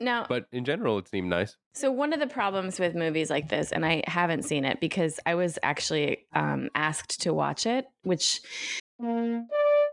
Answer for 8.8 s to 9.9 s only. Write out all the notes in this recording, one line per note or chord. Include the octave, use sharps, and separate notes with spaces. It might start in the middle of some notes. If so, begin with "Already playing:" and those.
A#3
D5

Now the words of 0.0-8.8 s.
Now, But in general, it seemed nice. So one of the problems with movies like this, and I haven't seen it because I was actually um, asked to watch it, which